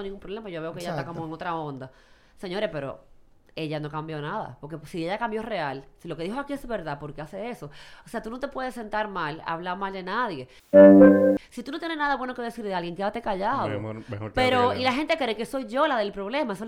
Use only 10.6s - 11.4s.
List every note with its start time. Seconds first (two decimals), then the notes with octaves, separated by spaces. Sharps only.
10.74 G2 D5
10.99 C5